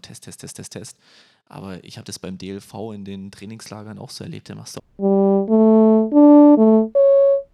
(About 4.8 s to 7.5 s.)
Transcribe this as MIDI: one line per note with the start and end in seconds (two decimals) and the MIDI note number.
5.01 5.41 55
5.49 6.05 57
6.13 6.56 62
6.58 6.81 57
6.96 7.36 73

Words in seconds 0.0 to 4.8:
Test, Test, Test, Test, Test. Aber ich habe das beim DLV in den Trainingslagern auch so erlebt, da machst du